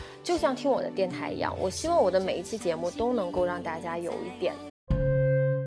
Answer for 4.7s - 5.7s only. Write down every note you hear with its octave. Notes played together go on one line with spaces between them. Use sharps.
C#3 C5